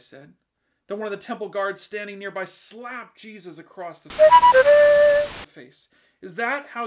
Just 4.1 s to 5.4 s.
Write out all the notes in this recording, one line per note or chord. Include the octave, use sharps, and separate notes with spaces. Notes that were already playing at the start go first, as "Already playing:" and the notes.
D#5
B5
B5
C5
D5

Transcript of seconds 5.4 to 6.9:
face. Is that how